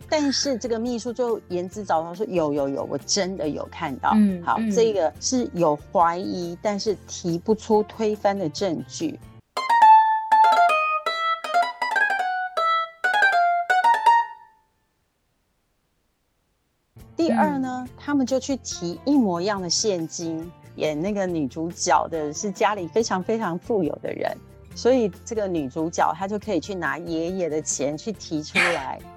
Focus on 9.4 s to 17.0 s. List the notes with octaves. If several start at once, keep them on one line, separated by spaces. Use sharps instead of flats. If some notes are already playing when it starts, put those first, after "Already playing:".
C6
A#5
A5
A5
F5
E5
F5
D#5
E5
D#5
F5
B5
B5
A5
G5
G#5
G5
F#5
E5
F#5
G#5
G5
F5
F#5
A#5
A5
A#5